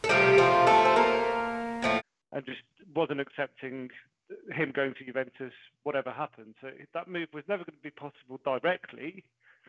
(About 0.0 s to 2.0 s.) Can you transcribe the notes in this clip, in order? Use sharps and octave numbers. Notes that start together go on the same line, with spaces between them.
A4
C3 F3 G3 A3 G4
F3 F4
A3 A4
C5
A#3 A#4
A2 F3 A3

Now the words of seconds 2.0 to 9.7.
and just wasn't accepting him going to Juventus, whatever happened. So that move was never going to be possible directly.